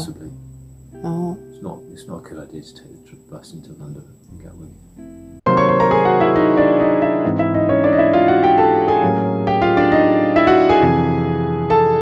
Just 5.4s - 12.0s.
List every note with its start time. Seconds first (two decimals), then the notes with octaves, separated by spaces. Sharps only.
5.46 C3 D#3 F#3 A#3 C5 C6
5.57 C#5 C#6
5.68 C5 C6
5.80 A#4 A#5
5.91 G#4 G#5
6.05 F#4 F#5
6.20 E4 E5
6.36 D#4 D#5
6.57 D4 D5
6.80 D#4 D#5
7.02 E4 E5
7.24 G#2 E3 G#3 C4
7.39 E4 E5
7.54 D#4 D#5
7.69 C#4 C#5
7.84 D4 D5
7.93 D#5
7.98 E4 E5
8.13 F4 F5
8.28 F#4 F#5
8.43 G4 G5
8.58 A4 A5
8.88 G#4 G#5
9.03 A2 F#3 A#3 C#4
9.47 G4 G5
9.62 F4 F5
9.77 D4 D5
9.92 D#4 D#5
10.36 E4 E5
10.47 F#4 F#5
10.69 G#4 G#5
10.81 F2 C3 E3
11.70 A4 A5